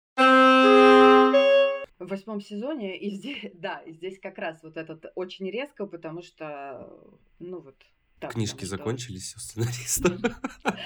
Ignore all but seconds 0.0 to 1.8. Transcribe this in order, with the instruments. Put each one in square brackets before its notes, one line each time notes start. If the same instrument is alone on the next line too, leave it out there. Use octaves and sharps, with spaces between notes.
[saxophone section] C4
[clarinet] G#4
C#5